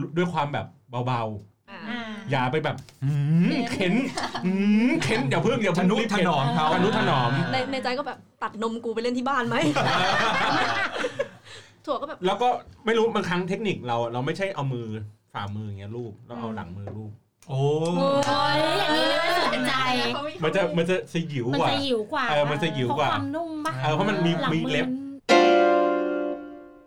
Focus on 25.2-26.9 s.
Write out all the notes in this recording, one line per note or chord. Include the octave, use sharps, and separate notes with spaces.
G3 D4 F4 F#4 C5 F5